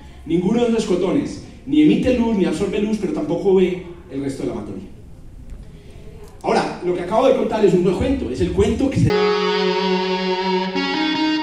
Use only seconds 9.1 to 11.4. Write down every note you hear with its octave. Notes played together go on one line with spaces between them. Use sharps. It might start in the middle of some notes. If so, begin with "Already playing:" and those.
Already playing: F#3 G#4
C#4
D#4
D#4